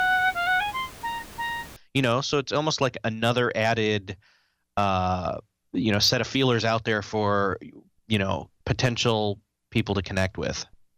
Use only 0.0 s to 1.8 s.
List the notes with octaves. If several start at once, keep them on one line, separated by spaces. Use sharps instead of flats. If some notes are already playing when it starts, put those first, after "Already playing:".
Already playing: F#5
F5
F#5
G#5
C6
A#5
A#5